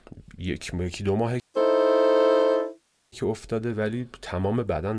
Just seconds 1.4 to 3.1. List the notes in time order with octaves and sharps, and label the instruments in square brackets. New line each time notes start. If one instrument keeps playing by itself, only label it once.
[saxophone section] D#4 E4 A4 C5